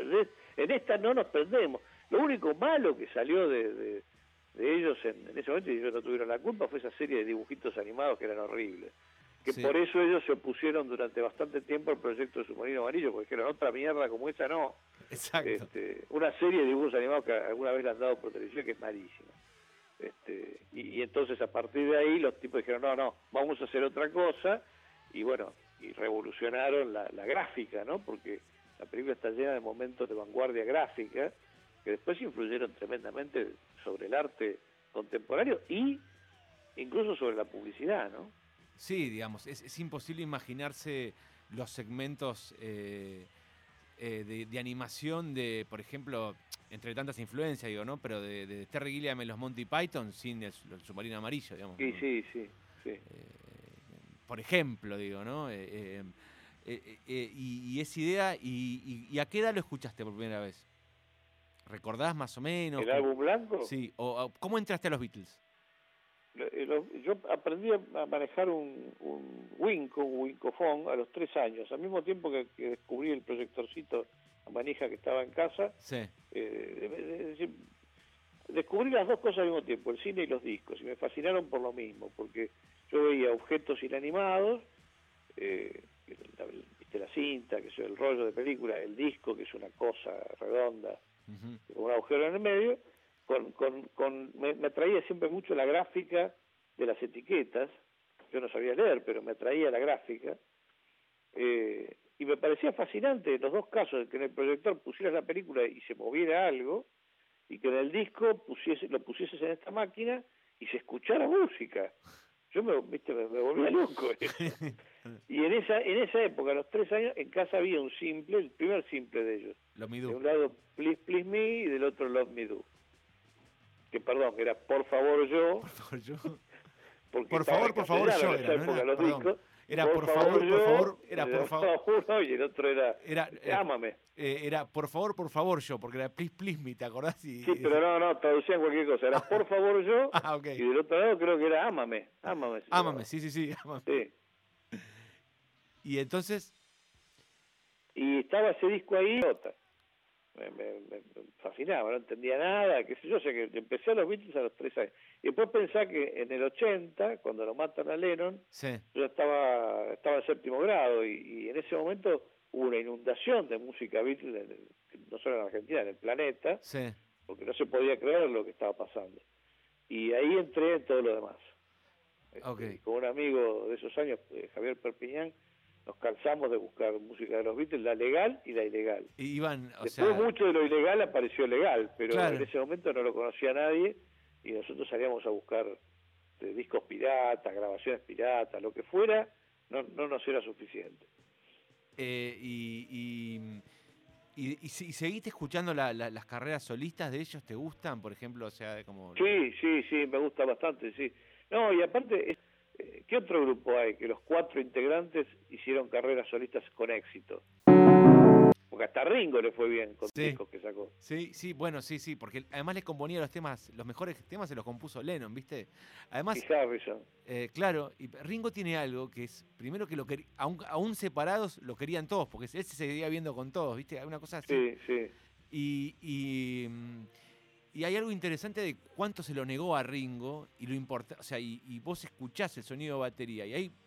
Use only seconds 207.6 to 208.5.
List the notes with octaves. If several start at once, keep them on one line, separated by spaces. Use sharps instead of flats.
D3 F#3
D3 F#3
C3 D#3
F#3 A3